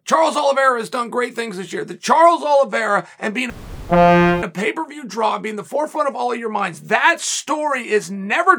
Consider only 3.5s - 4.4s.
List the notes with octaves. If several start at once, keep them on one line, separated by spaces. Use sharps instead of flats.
F3